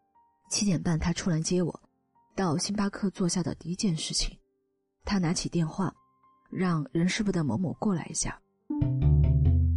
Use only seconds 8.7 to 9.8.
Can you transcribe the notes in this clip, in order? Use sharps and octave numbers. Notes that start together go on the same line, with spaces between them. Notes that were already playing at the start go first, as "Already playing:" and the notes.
Already playing: D4
C3
D2
C3
E2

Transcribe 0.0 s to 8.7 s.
七点半他出来接我。到星巴克坐下的第一件事情，他拿起电话，让人事部的某某过来一下。